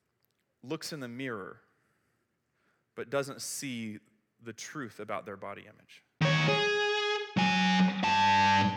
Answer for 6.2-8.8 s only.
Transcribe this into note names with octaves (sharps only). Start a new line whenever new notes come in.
D#3 C#5
G#4
F#3 G#5
G2 A5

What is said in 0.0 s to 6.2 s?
looks in the mirror but doesn't see the truth about their body image.